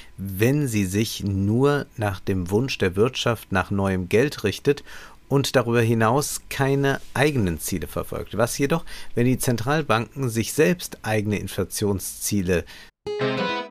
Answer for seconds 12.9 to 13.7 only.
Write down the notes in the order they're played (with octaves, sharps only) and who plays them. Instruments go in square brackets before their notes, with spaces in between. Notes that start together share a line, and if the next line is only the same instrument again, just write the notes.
[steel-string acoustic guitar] G#4
[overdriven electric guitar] C3 [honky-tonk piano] G#3 C4
[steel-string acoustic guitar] F3 G3 C5 [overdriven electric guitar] B3 B4
[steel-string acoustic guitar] E4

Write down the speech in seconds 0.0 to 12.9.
wenn sie sich nur nach dem Wunsch der Wirtschaft nach neuem Geld richtet und darüber hinaus keine eigenen Ziele verfolgt. Was jedoch, wenn die Zentralbanken sich selbst eigene Inflationsziele